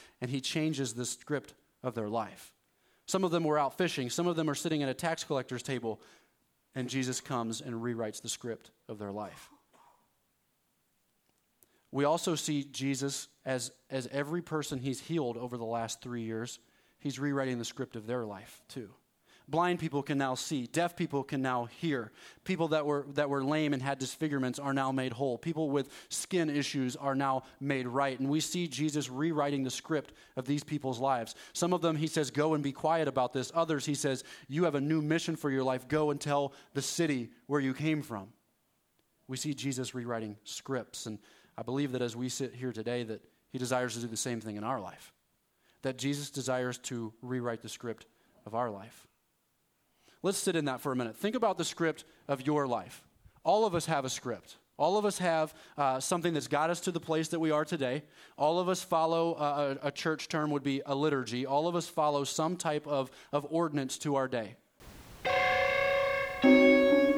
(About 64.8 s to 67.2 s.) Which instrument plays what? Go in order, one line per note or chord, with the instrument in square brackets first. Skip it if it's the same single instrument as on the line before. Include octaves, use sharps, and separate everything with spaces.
[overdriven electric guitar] C5 C#5 [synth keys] F#5
[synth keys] C4 D#4 F#4 [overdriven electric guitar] C#5
[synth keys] C#4 D4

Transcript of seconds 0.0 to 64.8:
and he changes the script of their life. Some of them were out fishing, some of them are sitting at a tax collector's table, and Jesus comes and rewrites the script of their life. We also see Jesus as, as every person he's healed over the last three years, he's rewriting the script of their life too. Blind people can now see. Deaf people can now hear. People that were, that were lame and had disfigurements are now made whole. People with skin issues are now made right. And we see Jesus rewriting the script of these people's lives. Some of them, he says, go and be quiet about this. Others, he says, you have a new mission for your life. Go and tell the city where you came from. We see Jesus rewriting scripts. And I believe that as we sit here today, that he desires to do the same thing in our life. That Jesus desires to rewrite the script of our life. Let's sit in that for a minute. Think about the script of your life. All of us have a script, All of us have uh, something that's got us to the place that we are today. All of us follow uh, a, a church term would be a liturgy. All of us follow some type of, of ordinance to our day.